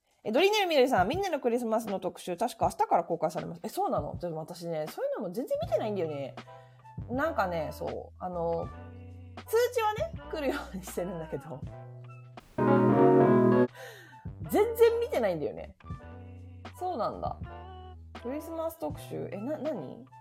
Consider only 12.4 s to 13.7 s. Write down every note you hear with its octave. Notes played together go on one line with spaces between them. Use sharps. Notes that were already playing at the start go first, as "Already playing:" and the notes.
B2 G#3 D#4
C#4
D#4
C#3 F#3 A#3
B2 G#3 E4
B2 C#5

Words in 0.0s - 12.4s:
え、ドリネルミドリさん、みんなのクリスマスの特集、確か明日から公開されます。え、そうなの？でも私ね、そういうのも全然見てないんだよね。なんかね、そう、あの、通知はね、来るようにしてるんだけど、